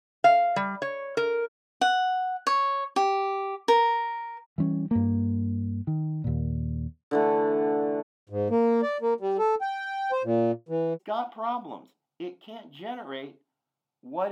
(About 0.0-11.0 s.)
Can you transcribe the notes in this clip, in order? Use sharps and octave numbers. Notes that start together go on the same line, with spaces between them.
F5
G3
C#5
A#4
F#5
C#5
G4
A#4
E3 G3 C4 C#4
G2 A#3
D#3
D#2 A#2
D3 E3 A3
G#2
A#3
D5
A#3
G3
A4
G5
C5
A#2
E3